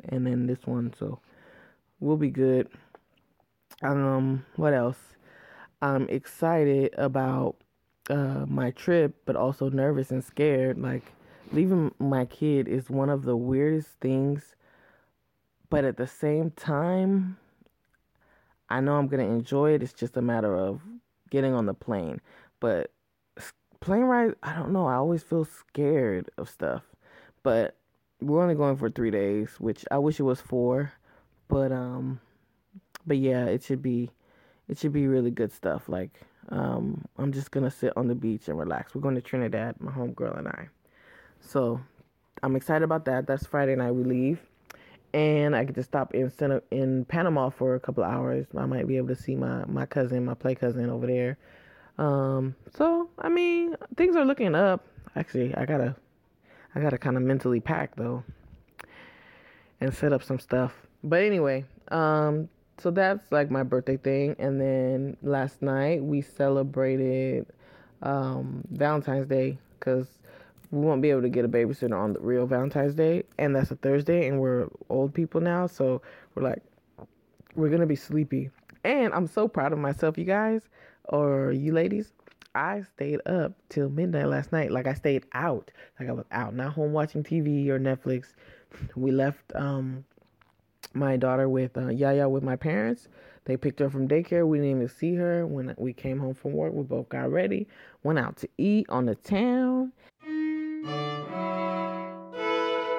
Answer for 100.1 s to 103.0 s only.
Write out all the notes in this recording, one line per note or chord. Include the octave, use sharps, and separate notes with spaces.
D#4
D3 D5
F#3 E4
E4 A4 B4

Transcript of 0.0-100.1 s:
and then this one. So we'll be good. Um, what else? I'm excited about uh, my trip, but also nervous and scared. Like, leaving my kid is one of the weirdest things, but at the same time, I know I'm going to enjoy it. It's just a matter of getting on the plane. But plane ride, I don't know. I always feel scared of stuff. But we're only going for three days, which I wish it was four. But um, but yeah, it should be it should be really good stuff. Like, um, I'm just gonna sit on the beach and relax. We're going to Trinidad, my homegirl and I. So, I'm excited about that. That's Friday night we leave, and I get to stop in in Panama for a couple hours. I might be able to see my my cousin, my play cousin over there. Um, so I mean, things are looking up. Actually, I gotta I gotta kind of mentally pack though and set up some stuff. But anyway, um, so that's like my birthday thing. And then last night we celebrated um, Valentine's Day because we won't be able to get a babysitter on the real Valentine's Day, and that's a Thursday, and we're old people now, so we're like, we're gonna be sleepy. And I'm so proud of myself, you guys, or you ladies. I stayed up till midnight last night. Like I stayed out. Like I was out, not home watching TV or Netflix. We left um my daughter with uh, Yaya with my parents. They picked her from daycare. We didn't even see her when we came home from work. We both got ready, went out to eat on the town,